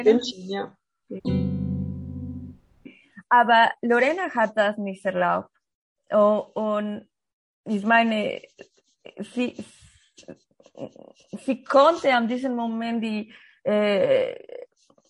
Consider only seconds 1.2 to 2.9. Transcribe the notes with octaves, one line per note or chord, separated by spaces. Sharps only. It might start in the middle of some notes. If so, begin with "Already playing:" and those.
F2 C#3 F#3 G3 B3 C4